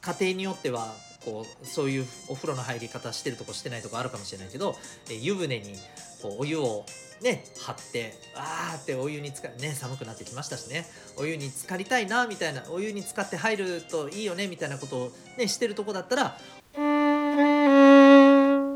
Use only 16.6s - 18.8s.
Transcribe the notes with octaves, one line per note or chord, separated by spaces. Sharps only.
D4
D4
C#4